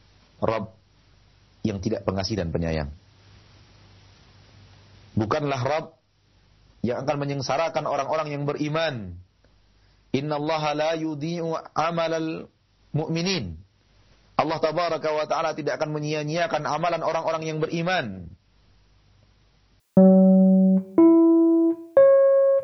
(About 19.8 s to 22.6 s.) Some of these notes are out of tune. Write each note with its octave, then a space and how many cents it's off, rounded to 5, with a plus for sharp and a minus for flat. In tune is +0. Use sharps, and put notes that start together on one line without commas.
F#3 +40
E4 +5
C#5 -25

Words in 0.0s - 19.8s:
Rabb yang tidak pengasih dan penyayang. Bukanlah Rabb yang akan menyengsarakan orang-orang yang beriman. Inna Allah la yudhi'u amalal mu'minin. Allah tabaraka wa ta'ala tidak akan menyia-nyiakan amalan orang-orang yang beriman.